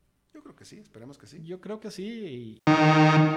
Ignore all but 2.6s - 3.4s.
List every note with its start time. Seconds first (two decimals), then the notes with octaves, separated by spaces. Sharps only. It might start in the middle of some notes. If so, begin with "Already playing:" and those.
2.67 D#3